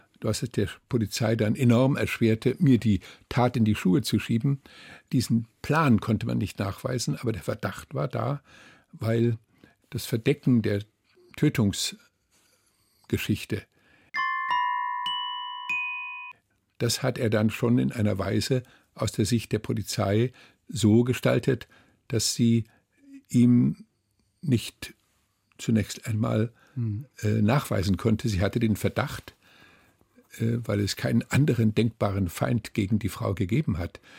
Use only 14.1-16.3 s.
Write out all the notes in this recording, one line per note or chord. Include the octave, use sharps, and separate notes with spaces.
C6 C#6 A6 C7
B5 A#6
F#7
D#7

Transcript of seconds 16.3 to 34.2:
das hat er dann schon in einer Weise aus der Sicht der Polizei so gestaltet, dass sie ihm nicht zunächst einmal mhm. äh, nachweisen konnte. Sie hatte den Verdacht, weil es keinen anderen denkbaren Feind gegen die Frau gegeben hat.